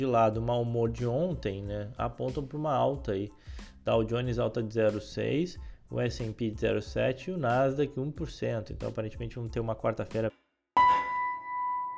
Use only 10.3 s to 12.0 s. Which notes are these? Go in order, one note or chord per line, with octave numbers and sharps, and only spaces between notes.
B5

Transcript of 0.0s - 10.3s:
de lado o mau humor de ontem, né, apontam para uma alta aí. Dow Jones alta de 0,6%, o S&P de 0,7% e o Nasdaq 1%. Então, aparentemente, vamos ter uma quarta-feira